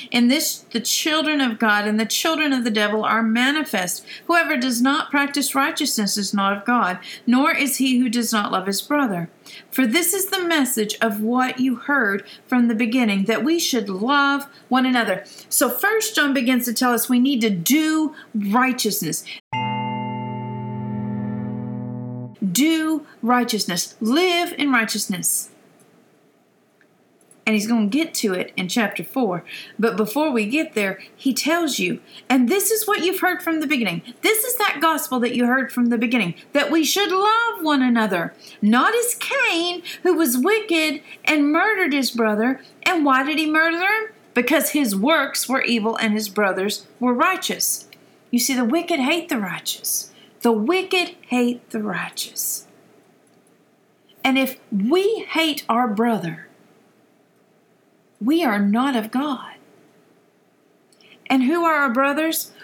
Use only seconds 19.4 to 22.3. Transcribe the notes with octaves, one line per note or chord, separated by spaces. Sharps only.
G#2 B2 A5 C7 F7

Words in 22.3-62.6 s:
do righteousness, live in righteousness and he's going to get to it in chapter 4. But before we get there, he tells you, and this is what you've heard from the beginning. This is that gospel that you heard from the beginning that we should love one another, not as Cain, who was wicked and murdered his brother. And why did he murder him? Because his works were evil and his brothers were righteous. You see, the wicked hate the righteous. The wicked hate the righteous. And if we hate our brother, we are not of God. And who are our brothers?